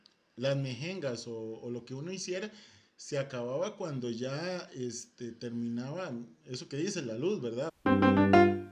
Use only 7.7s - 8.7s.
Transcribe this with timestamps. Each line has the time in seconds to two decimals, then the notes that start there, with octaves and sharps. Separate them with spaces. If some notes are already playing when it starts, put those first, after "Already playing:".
7.86 G2 C4
8.02 C4
8.17 D4
8.33 F4